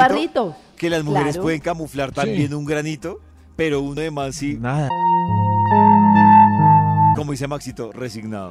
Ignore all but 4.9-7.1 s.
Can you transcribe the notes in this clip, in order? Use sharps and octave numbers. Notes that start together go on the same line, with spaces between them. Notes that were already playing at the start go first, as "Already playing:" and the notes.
Already playing: F3 A#5
G#2
A#5
G#3 A5
G#2 A5
D#3